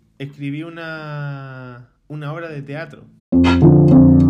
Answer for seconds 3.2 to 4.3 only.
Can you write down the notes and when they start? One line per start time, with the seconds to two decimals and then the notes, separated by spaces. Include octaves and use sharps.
3.32 F2
3.62 D3 F3
3.91 F2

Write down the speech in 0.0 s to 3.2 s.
escribí una, una obra de teatro.